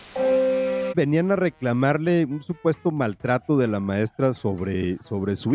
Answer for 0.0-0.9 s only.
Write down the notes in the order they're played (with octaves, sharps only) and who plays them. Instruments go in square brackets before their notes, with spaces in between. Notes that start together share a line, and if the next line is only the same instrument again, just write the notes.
[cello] G3 [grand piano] C4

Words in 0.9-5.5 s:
venían a reclamarle un supuesto maltrato de la maestra sobre, sobre su